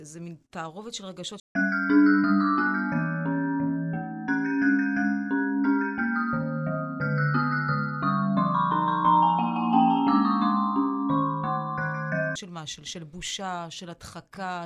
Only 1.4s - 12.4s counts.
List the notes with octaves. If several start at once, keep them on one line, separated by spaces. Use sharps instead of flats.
G3 F#6 G#6
F6 G6
D4 F6 G6
E6 F#6
G3 D#6 F6
D6 E6
B3 E6 F#6
F6 G6
E3 G6 A6
C#4
E3
A3
C#4 F#6 G#6
G6 A6
G#3 F#6 G#6
G6 A6
G#3 F#6 G#6
C#4
C#4 F6 G6
G6 A6
A#3 F6 G6
D#6 F6
D#3
F#3
D3 F6 G6
E6 F#6
B3 D#6 F6
E6 F#6
D3 D#6 F6
G3 C#6 D#6
F3 C6 D6
B5 C#6
D#4 A#5 C6
B5 C#6
F3 A#5 C6
G#5 A#5
A#3 F#5 G#5
F#5 G#5
C#4 G5 A5
G#5 A#5
G#3 D6 E6
C#6 D#6
G#3 C6 D6
C#4
D#3 B5 C#6
A3 C6 D6
D#3 F#6 G#6
F#6 G#6
F#3 G6 A6